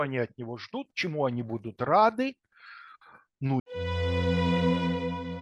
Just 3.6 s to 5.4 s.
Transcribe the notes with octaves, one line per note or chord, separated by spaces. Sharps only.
F2 B4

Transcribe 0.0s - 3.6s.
они от него ждут, чему они будут рады, ну